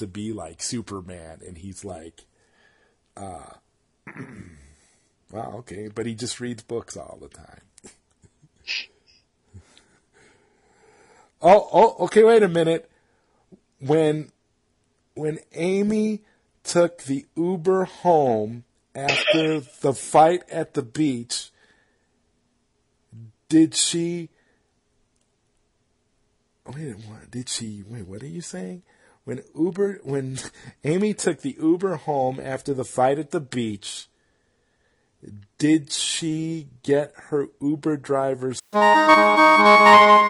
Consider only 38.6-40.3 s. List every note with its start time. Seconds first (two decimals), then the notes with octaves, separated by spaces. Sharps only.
38.74 G#3
38.81 A#5
38.95 D#4
39.08 C#6
39.16 G#3
39.37 D#4 C#6
39.57 G#3
39.65 C#6
39.79 G#3
39.86 A#5
39.93 C6
40.00 G#3
40.09 C6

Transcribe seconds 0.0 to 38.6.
to be like Superman, and he's like. Uh, wow, okay, but he just reads books all the time. oh, oh, okay, wait a minute. When when Amy took the Uber home after the fight at the beach, did she Wait, what did she wait, what are you saying? When Uber when Amy took the Uber home after the fight at the beach, did she get her Uber driver's